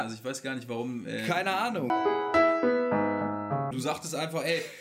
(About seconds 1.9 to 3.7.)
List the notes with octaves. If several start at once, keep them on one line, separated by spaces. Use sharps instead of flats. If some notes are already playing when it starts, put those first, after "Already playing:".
Already playing: E4 F#5 B5
G#4
E4 E5
B3
G#2
G#2
C#3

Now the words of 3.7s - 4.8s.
Du sagtest einfach, ey,